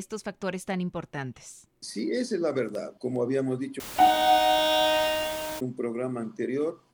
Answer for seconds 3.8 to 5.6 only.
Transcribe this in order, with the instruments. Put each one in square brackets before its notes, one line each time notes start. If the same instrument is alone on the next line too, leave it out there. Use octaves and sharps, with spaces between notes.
[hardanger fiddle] D#4 [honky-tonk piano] F#5